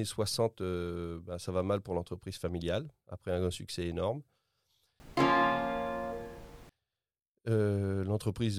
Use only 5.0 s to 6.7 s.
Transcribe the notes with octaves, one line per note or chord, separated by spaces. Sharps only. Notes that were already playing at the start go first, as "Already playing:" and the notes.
F3 A#3 C#4 F4